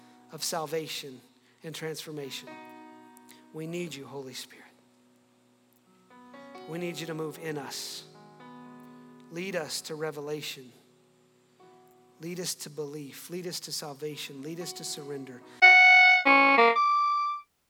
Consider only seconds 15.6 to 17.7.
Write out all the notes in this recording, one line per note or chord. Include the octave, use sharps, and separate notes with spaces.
F#5
C#4
A#3
D6